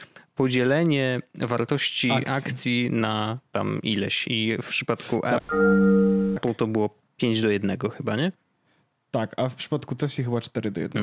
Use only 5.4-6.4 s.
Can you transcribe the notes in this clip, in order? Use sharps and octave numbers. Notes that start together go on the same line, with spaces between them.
D2 G3 A#4 D#6 F6